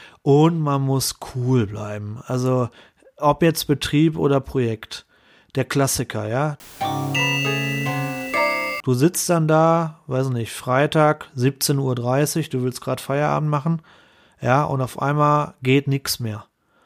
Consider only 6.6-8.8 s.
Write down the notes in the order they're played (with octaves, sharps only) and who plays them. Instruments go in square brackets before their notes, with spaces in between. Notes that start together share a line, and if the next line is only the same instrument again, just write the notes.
[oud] G#2 D#4 F#4 [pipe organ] C#3 [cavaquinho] G5 C#6 D6
[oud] F3 B3 [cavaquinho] A#5 B5 [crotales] B6 E7 F7
[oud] A3 [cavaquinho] G#4 D#6
[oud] C3 [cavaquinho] C5 F#5 G#5
[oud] G3 C4 D4 [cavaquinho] E4 A#5 [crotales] D6 C7 C#7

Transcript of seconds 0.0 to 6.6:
Und man muss cool bleiben. Also ob jetzt Betrieb oder Projekt. Der Klassiker, ja.